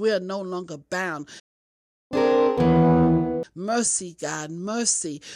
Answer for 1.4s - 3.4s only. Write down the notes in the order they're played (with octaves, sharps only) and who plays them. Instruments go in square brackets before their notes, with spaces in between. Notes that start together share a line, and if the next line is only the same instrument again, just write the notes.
[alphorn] C4 [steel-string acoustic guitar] D4 G#4 A#4
[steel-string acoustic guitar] D#2 E3 [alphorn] B3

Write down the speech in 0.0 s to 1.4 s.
We are no longer bound.